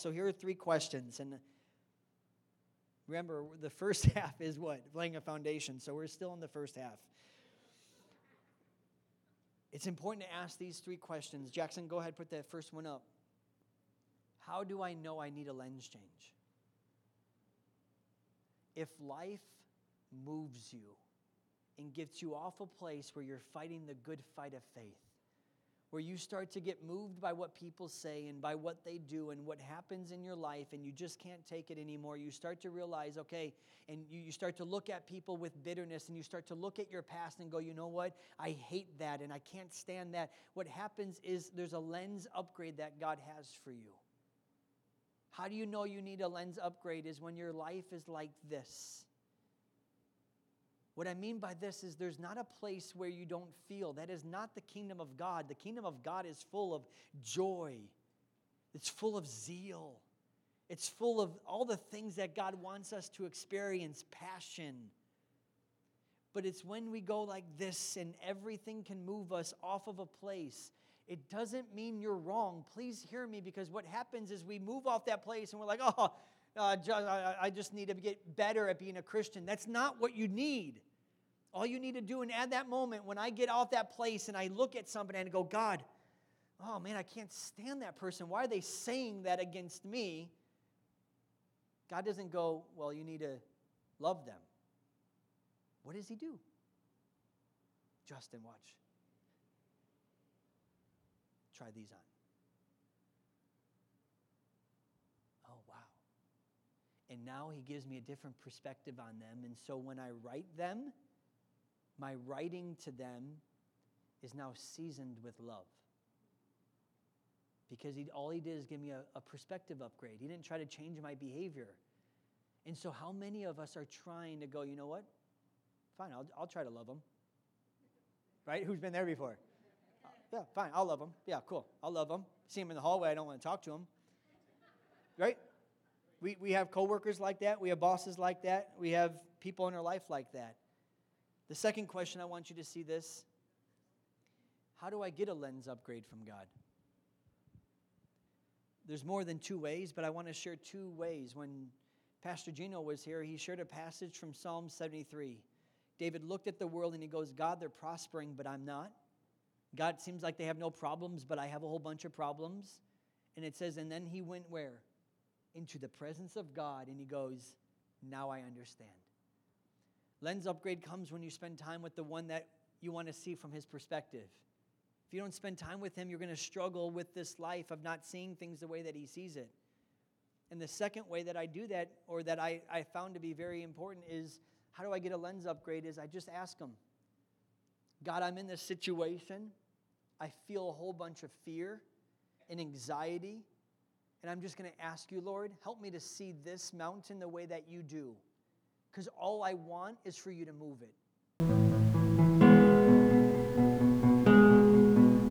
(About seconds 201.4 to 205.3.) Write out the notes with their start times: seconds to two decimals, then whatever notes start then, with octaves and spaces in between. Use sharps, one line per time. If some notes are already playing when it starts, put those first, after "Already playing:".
Already playing: E3
201.49 A2
201.71 A2
201.94 E3
202.19 E3
202.41 B2 G#3 B3
202.64 B2
202.88 B2
203.10 B2
203.34 B2
203.57 B2
203.81 B2
204.03 B2
204.26 B2 G#3
204.50 B2
204.74 B2
204.96 B2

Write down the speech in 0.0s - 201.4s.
So here are three questions. And remember, the first half is what? Laying a foundation. So we're still in the first half. It's important to ask these three questions. Jackson, go ahead, put that first one up. How do I know I need a lens change? If life moves you and gets you off a place where you're fighting the good fight of faith, where you start to get moved by what people say and by what they do and what happens in your life, and you just can't take it anymore. You start to realize, okay, and you, you start to look at people with bitterness and you start to look at your past and go, you know what? I hate that and I can't stand that. What happens is there's a lens upgrade that God has for you. How do you know you need a lens upgrade? Is when your life is like this what I mean by this is there's not a place where you don't feel. That is not the kingdom of God. The kingdom of God is full of joy, it's full of zeal, it's full of all the things that God wants us to experience passion. But it's when we go like this and everything can move us off of a place. It doesn't mean you're wrong. Please hear me because what happens is we move off that place and we're like, oh, uh, I just need to get better at being a Christian. That's not what you need. All you need to do, and at that moment, when I get off that place and I look at somebody and go, God, oh man, I can't stand that person. Why are they saying that against me? God doesn't go, well, you need to love them. What does He do? Justin, watch. Try these on. And now he gives me a different perspective on them. And so when I write them, my writing to them is now seasoned with love. Because he, all he did is give me a, a perspective upgrade. He didn't try to change my behavior. And so, how many of us are trying to go, you know what? Fine, I'll, I'll try to love them. Right? Who's been there before? Yeah, fine, I'll love them. Yeah, cool. I'll love them. See them in the hallway, I don't want to talk to them. Right? We, we have coworkers like that. We have bosses like that. We have people in our life like that. The second question I want you to see this How do I get a lens upgrade from God? There's more than two ways, but I want to share two ways. When Pastor Gino was here, he shared a passage from Psalm 73. David looked at the world and he goes, God, they're prospering, but I'm not. God seems like they have no problems, but I have a whole bunch of problems. And it says, and then he went where? Into the presence of God, and he goes, Now I understand. Lens upgrade comes when you spend time with the one that you want to see from his perspective. If you don't spend time with him, you're going to struggle with this life of not seeing things the way that he sees it. And the second way that I do that, or that I, I found to be very important, is how do I get a lens upgrade? Is I just ask him, God, I'm in this situation. I feel a whole bunch of fear and anxiety. And I'm just going to ask you, Lord, help me to see this mountain the way that you do. Because all I want is for you to move it.